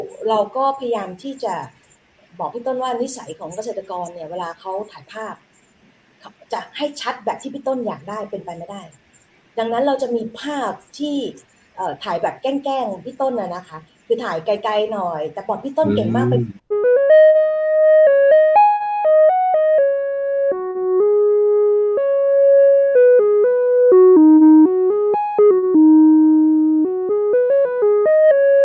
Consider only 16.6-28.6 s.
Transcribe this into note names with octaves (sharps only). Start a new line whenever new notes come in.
G#4
B4
C#5
D#5
D#5
C#5
D#5
G#5
G#5
D#5
F#5
D#5
C#5
F#4
F#4
G#4
C#5
B4
G#4
B4
F#4
D#4
D#4
F#4
G#4
G#5
G#4
F#4
F#4
D#4
F#4
G#4
B4
C#5
B4
G#4
D#5
C#5